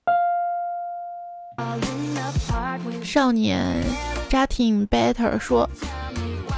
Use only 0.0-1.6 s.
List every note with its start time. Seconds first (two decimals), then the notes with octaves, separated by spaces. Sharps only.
0.07 F5